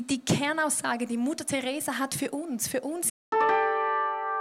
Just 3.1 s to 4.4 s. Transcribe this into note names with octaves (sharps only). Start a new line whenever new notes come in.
A4
D5
G4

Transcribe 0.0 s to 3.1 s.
die Kernaussage, die Mutter Teresa hat für uns, für uns